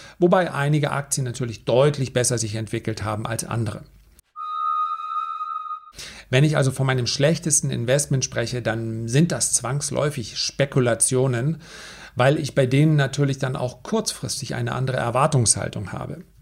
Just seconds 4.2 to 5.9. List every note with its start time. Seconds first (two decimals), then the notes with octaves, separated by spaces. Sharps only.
4.37 D#6 E6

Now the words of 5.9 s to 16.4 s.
Wenn ich also von meinem schlechtesten Investment spreche, dann sind das zwangsläufig Spekulationen, weil ich bei denen natürlich dann auch kurzfristig eine andere Erwartungshaltung habe.